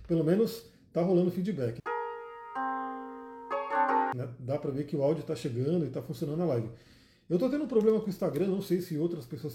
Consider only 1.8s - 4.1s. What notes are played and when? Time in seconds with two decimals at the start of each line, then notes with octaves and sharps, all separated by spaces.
1.86 G#4 A#4
2.55 C4
3.51 G#4 C#5 C#6
3.70 C4 D4 A4
3.88 C4 F#4 G#4 A#4